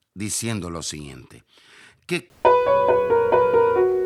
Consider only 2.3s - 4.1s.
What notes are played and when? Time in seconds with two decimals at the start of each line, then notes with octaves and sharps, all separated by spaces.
2.45 B4
2.66 C#5
2.88 B4
3.10 A#4
3.32 B4
3.53 A#4
3.75 F#4